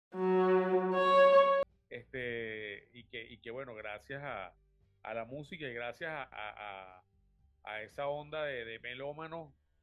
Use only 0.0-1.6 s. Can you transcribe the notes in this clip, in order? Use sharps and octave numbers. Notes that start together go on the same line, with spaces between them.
F#3
C#5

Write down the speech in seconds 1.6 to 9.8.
este, y que, y que bueno, gracias a, a la música y gracias a, a, esa onda de, de, melómano